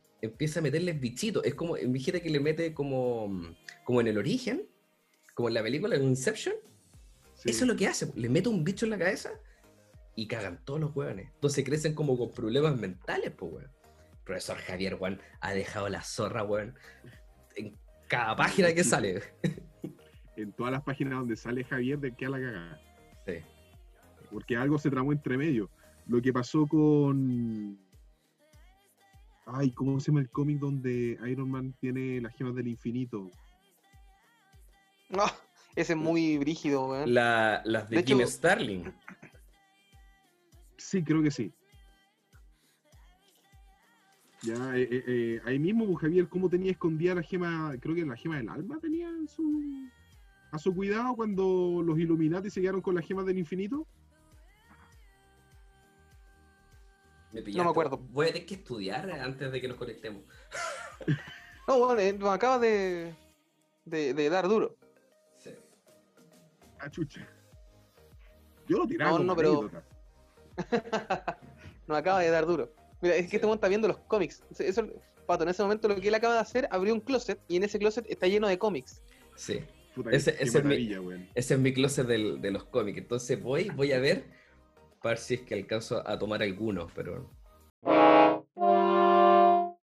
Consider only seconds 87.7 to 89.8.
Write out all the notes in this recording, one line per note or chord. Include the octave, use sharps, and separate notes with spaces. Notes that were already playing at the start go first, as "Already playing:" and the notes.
A2 C#3 E3 C#4 D#4
G3 F4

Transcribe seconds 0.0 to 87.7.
empieza a meterles bichitos. Es como, fíjate que le mete como, como en el origen, como en la película, en Inception. Sí. Eso es lo que hace, le mete un bicho en la cabeza y cagan todos los hueones. Entonces crecen como con problemas mentales, pues, weón. Profesor Javier, weón, ha dejado la zorra, weón. En Cada página que sale. En todas las páginas donde sale Javier, de que a la cagada. Sí. Porque algo se tramó entre medio. Lo que pasó con. Ay, ¿cómo se llama el cómic donde Iron Man tiene las gemas del infinito? No, ese es muy brígido, weón. La- las de, De Jim hecho- Starling. Sí, creo que sí. Ya, eh, eh, eh, ahí mismo, pues, Javier, ¿cómo tenía escondida la gema? Creo que la gema del alma tenía en su, a su cuidado cuando los Illuminati se quedaron con las gemas del infinito. Me. No me acuerdo. Voy a tener que estudiar antes de que nos conectemos. No, weón, eh, me acaba de, de, de dar duro. Sí. Ah, chucha. Yo lo tiraba No, no, pero-. Nos acaba de dar duro. Mira, es que este está viendo los cómics. Eso- Pato, en ese momento lo que él acaba de hacer, abrió un closet y en ese closet está lleno de cómics. Sí. Puta, Ese- ese es mi-. Ese es mi closet del- de los cómics. Entonces voy, voy a ver para ver si es que alcanzo a tomar algunos, pero